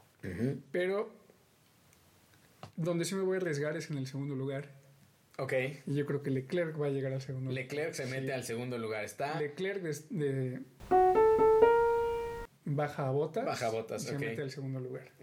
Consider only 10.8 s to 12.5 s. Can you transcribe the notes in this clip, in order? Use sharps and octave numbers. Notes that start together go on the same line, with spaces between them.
F#4
A4
A4
A#4